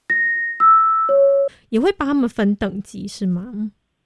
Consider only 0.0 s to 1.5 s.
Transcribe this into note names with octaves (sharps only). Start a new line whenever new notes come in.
A#6
E6
C#5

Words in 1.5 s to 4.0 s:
也会帮他们分等级，是吗？